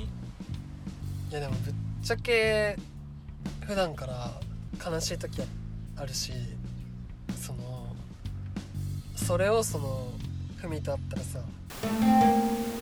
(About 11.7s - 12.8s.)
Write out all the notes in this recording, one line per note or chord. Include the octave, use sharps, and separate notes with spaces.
A3
C4
A#3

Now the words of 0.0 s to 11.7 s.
いやでもぶっちゃけ普段から悲しい時はあるしそのそれをそのふみと会ったらさ